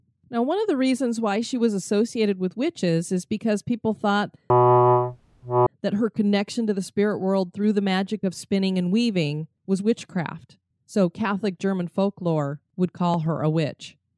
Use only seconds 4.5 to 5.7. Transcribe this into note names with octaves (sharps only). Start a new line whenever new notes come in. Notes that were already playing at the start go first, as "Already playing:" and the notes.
Already playing: B2
B2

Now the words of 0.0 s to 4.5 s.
Now, one of the reasons why she was associated with witches is because people thought